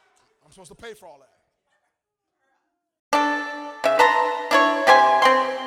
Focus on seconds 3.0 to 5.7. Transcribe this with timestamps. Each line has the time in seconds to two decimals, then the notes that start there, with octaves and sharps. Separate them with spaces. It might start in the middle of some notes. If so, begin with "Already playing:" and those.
3.13 D4 A4
3.84 C#3 E5
3.99 B4 A5 A#5 C6
4.51 D4 E4 C#5
4.87 C3 G4 C5 G#5
5.22 C4 G5 C6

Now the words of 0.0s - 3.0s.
I'm supposed to pay for all that.